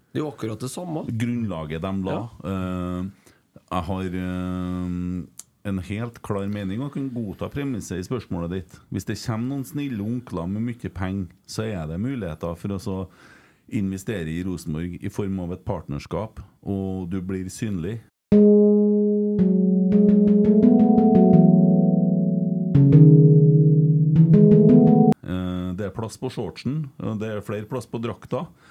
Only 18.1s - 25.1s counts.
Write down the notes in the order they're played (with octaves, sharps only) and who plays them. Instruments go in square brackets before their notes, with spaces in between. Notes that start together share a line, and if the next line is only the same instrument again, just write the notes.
[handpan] G#3
F#3
G#3
G#3
G#3
A3
B3
A3
A3
F#3
E3
C#3
D#3
E3
G#3
A3
B3
A3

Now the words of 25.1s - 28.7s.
Eh, Det er plass på shortsen, det er flere plass på drakta.